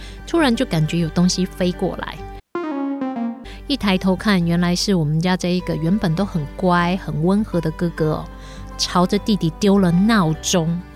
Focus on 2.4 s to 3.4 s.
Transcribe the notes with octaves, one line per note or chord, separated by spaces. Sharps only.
F4
D#4
C#4
C4
A#3